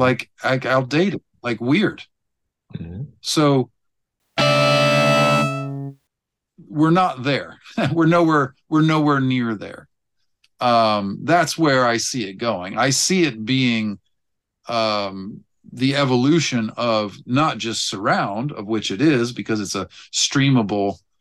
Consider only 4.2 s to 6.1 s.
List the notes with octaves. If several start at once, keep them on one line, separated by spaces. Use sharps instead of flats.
D2 C#3 D5 E5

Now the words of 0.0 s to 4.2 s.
like, like outdated, like weird. Mm-hmm. So